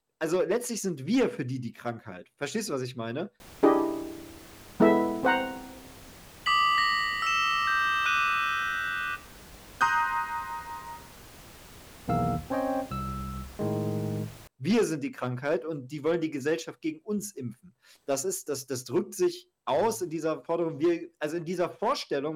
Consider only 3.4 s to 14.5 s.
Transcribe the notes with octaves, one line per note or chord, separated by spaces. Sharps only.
D4 E4 G4 G#4 D#5
G#3 B3 E4 A4 E5
C4 C5 F#5 A#5
D6 D#6 B6 F#7
A#6 B6
E6 E7
G6
D6 F#6 D#7
A#5 C6 D#6 F#6 G6
B1 E2 D#3 A#3 F5 E6
C4 C#4 C5 C#5 D#5 G5
C2 E6
A2 D#3 G#3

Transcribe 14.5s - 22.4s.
Wir sind die Krankheit und die wollen die Gesellschaft gegen uns impfen. Das ist, das, das drückt sich aus in dieser Forderung, wir, also in dieser Vorstellung,